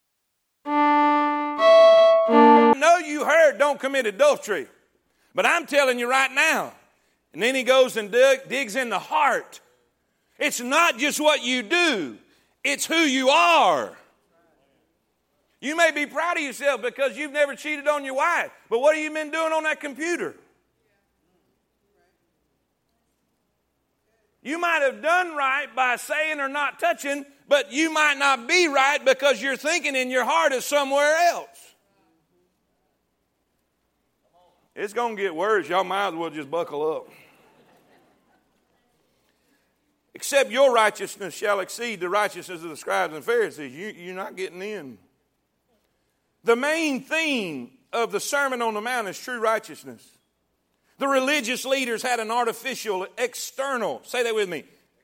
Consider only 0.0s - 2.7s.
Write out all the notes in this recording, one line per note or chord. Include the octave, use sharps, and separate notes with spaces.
D4
E5 C#6
A#3 D4